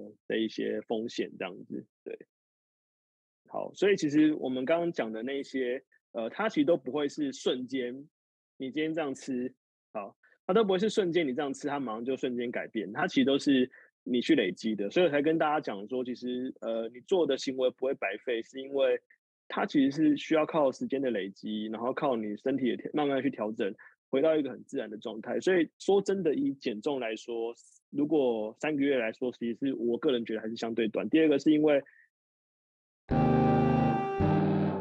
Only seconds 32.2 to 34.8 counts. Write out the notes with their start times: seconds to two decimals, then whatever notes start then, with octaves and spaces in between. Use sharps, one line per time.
33.11 D#2 C3 G4
34.20 G2 D#3 G3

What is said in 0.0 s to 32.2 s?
的一些风险，这样子对。好，所以其实我们刚刚讲的那些，呃，它其实都不会是瞬间，你今天这样吃，好，它都不会是瞬间你这样吃，它马上就瞬间改变，它其实都是。你去累积的，所以我才跟大家讲说，其实呃，你做的行为不会白费，是因为它其实是需要靠时间的累积，然后靠你身体的慢慢去调整，回到一个很自然的状态。所以说真的，以减重来说，如果三个月来说，其实我个人觉得还是相对短。第二个是因为，